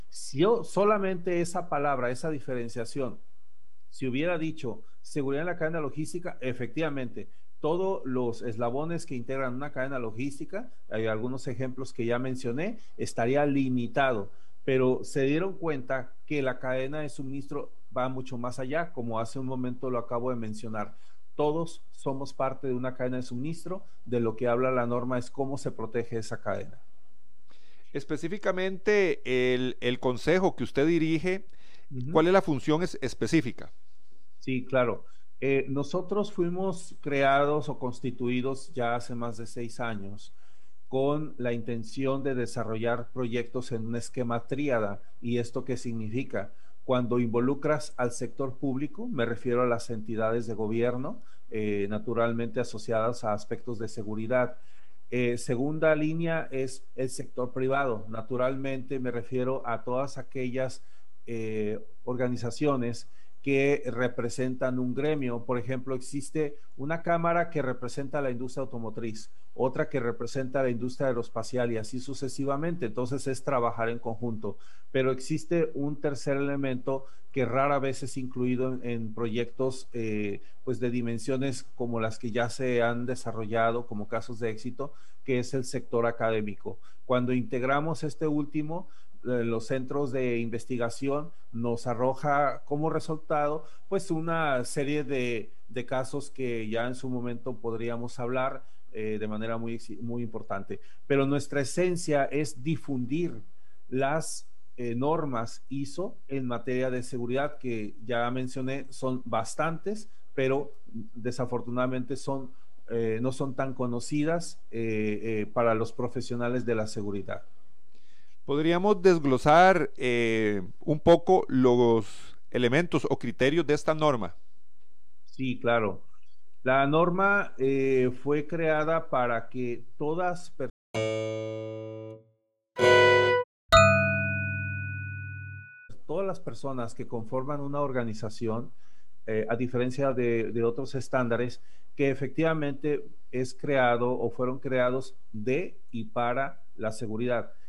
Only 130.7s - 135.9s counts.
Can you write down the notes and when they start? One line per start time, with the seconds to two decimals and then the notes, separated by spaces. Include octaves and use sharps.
130.95 A2
132.79 D2 G#2 D#3 B4
133.72 G2 C#3 E5 D#6 E6 F#6 D#7